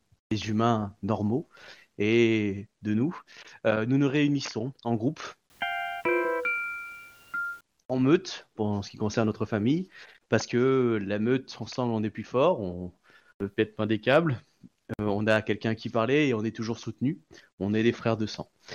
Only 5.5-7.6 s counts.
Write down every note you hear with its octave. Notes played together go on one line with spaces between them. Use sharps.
F5 G5
E4 F4 B4 C5 D7
B4
F6 D7
F6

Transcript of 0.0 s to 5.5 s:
des humains normaux et de nous, euh, nous nous réunissons en groupe,